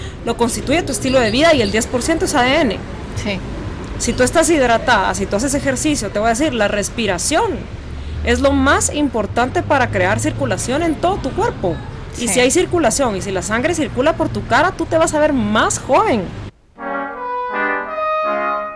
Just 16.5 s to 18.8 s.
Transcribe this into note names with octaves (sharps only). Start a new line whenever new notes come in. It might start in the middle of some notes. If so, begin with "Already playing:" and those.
G3 A#3 C#4
B4
G#3 B3 D4 G4
D#5
G#3 C#4 F4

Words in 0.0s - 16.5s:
lo constituye tu estilo de vida y el 10% es ADN. Sí. Si tú estás hidratada, si tú haces ejercicio, te voy a decir, la respiración es lo más importante para crear circulación en todo tu cuerpo. Y si hay circulación y si la sangre circula por tu cara, tú te vas a ver más joven.